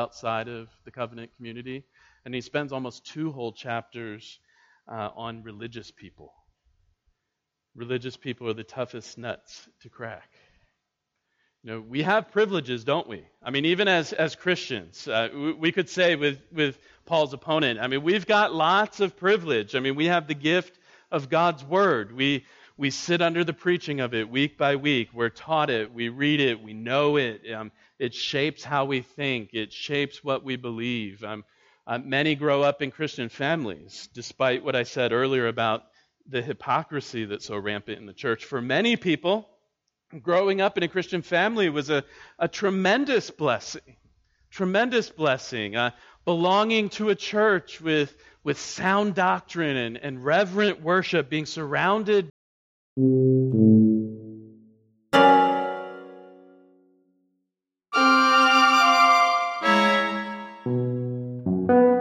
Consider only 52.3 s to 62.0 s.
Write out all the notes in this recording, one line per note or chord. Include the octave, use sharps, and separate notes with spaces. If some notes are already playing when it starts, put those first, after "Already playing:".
C3
A2
F#3 C#4 A#4 B4 D5 F5
C4 D6 F6
F5 C6
G#3 E4 C#5 A#5
B2
F#2
B3